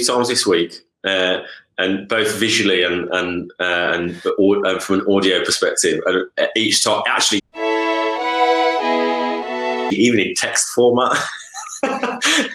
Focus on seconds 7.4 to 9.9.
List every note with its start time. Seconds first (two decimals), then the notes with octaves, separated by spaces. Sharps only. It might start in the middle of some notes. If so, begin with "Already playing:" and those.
7.57 E4 A4 C#5 E5
8.19 E4 B4 F#5
8.81 B3 E4 G#4 D#5
9.44 B3 F#4 A4 E5 A5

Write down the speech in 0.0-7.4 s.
times this week, uh, and both visually and and uh, and uh, from an audio perspective. And uh, each time, actually,